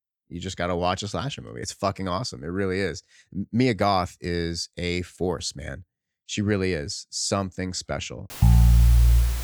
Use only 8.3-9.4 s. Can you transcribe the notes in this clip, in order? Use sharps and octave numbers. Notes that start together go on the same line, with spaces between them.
A#1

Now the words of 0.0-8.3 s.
you just got to watch a slasher movie. It's fucking awesome. It really is. Mia Goth is a force, man. She really is something special.